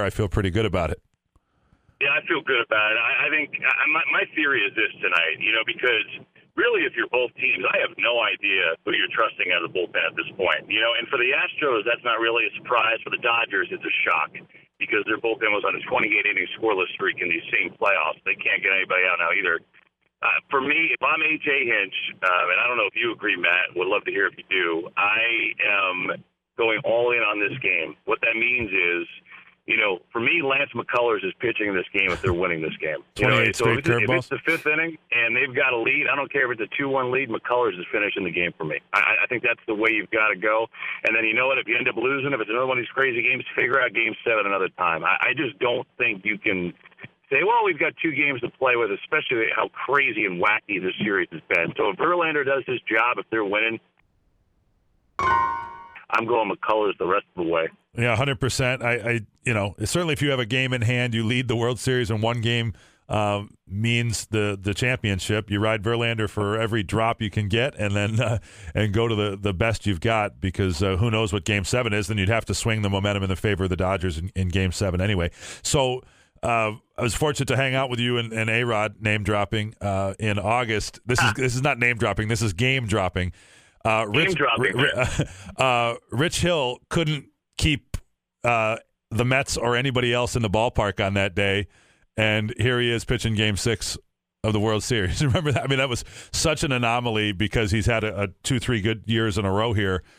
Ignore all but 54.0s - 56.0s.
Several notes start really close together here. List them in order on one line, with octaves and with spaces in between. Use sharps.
C#6 C6 F#6 A#5